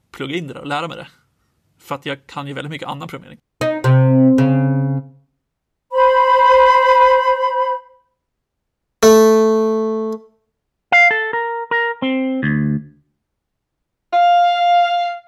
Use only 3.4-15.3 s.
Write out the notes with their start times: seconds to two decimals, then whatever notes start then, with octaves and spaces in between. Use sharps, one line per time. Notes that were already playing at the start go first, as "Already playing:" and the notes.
3.61 D#4
3.84 C3
4.38 C#3
5.92 C5 B5
9.03 A3
10.92 F5
11.11 A4
11.33 A#4
11.71 A#4
12.02 C4
12.43 D2
14.14 F5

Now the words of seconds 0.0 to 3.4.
plugga in det och lära mig det. För att jag kan ju väldigt mycket annan programmering.